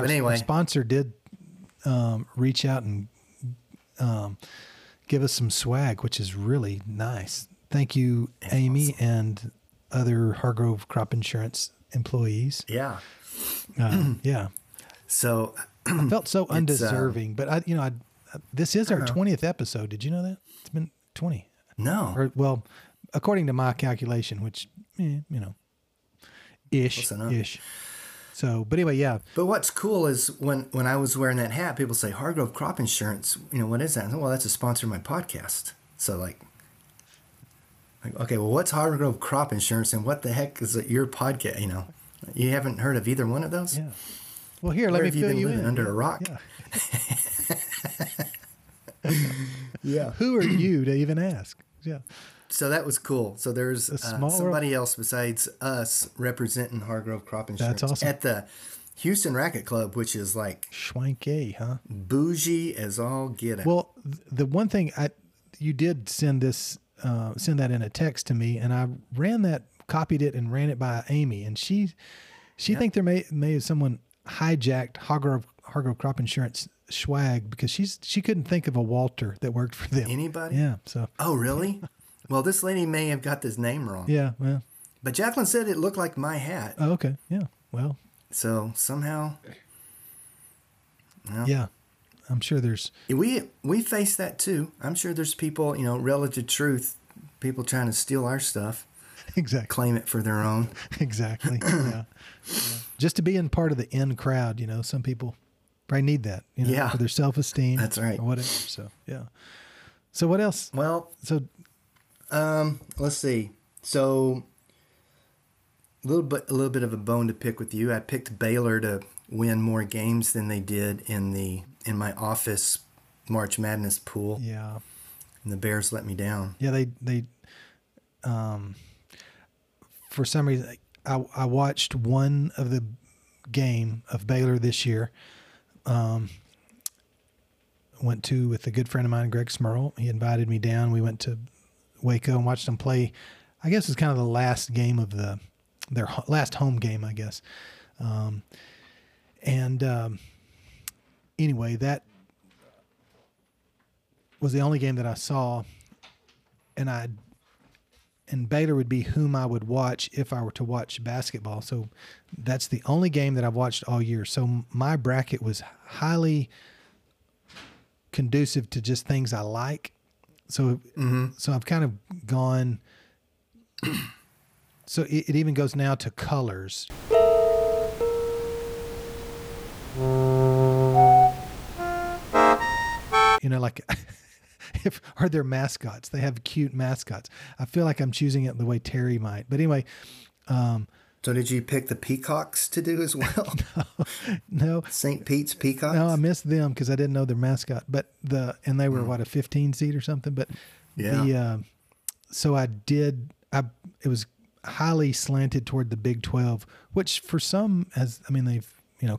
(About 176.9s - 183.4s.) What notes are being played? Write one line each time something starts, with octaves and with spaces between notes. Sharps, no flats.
A4 A#4 E5
A#4
C3
F#5
F4
A#3 D#4 G#4 A#4 C5 E5
A#5
A4 G5 C#6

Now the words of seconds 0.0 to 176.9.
Our, But our anyway. sponsor did um, reach out and um, give us some swag, which is really nice. Thank you, Amy, and other Hargrove Crop Insurance employees. Yeah. Uh, yeah. So I felt so uh, undeserving, but I, you know, I, this is our 20th episode. Did you know that? It's been 20. no, Or, well, according to my calculation, which, eh, you know, ish, ish. So, but anyway, yeah. But what's cool is when when I was wearing that hat, people say Hargrove Crop Insurance. You know what is that? Said, well, that's a sponsor of my podcast. So like, like okay, well, what's Hargrove Crop Insurance, and what the heck is it, your podcast? You know, you haven't heard of either one of those. Yeah. Well, here, Where let me have you fill been you living in. under a rock? Yeah. Yeah. Who are you to even ask? Yeah. So that was cool. So there's uh, somebody else besides us representing Hargrove Crop Insurance awesome. at the Houston Racket Club, which is like Schwanky, huh? bougie as all get out. Well, the one thing I, you did send this, uh, send that in a text to me, and I ran that, copied it, and ran it by Amy, and she, she think there may may have someone hijacked Hargrove Hargrove Crop Insurance swag because she's she couldn't think of a Walter that worked for them. Anybody? Yeah. So oh, really? well, this lady may have got this name wrong. yeah. Well. But Jacqueline said it looked like my hat. Oh, okay. Yeah. Well. So somehow, well, Yeah. I'm sure there's. we we face that too. I'm sure there's people, you know, relative truth, people trying to steal our stuff, Exactly. claim it for their own. exactly. Yeah. Yeah. Just to be in part of the in crowd, you know, some people probably need that, you know, Yeah. for their self esteem. That's right. Or whatever. So, yeah. So, what else? Well, So, um, let's see. So a little bit a little bit of a bone to pick with you. I picked Baylor to win more games than they did in the in my office March Madness pool, yeah. and the Bears let me down. Yeah. They, they, um, for some reason, I, I watched one of the game of Baylor this year. Um, went to with a good friend of mine, Greg Smurl. He invited me down. We went to Waco and watched them play. I guess it's kind of the last game of the their last home game, I guess. Um, and um, anyway, that was the only game that I saw, and I and Baylor would be whom I would watch if I were to watch basketball. So that's the only game that I've watched all year. So my bracket was highly conducive to just things I like. So so I've kind of gone. so it, it even goes now to colors.